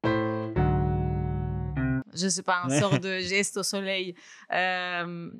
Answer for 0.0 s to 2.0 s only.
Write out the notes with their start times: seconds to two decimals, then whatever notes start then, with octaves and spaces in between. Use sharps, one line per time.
0.04 A2 E4 C5 B6
0.56 C2 G#2 D3 F#3 F#5
1.77 C3